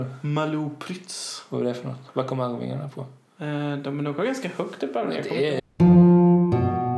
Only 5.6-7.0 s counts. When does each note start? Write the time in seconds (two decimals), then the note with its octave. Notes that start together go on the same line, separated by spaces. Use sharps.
5.80 F3
6.52 B2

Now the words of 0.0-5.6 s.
då? Malou Prytz. Vad var det för något? Vad kom Arvingarna på? Eh, de är nog ganska högt upp. Jag Det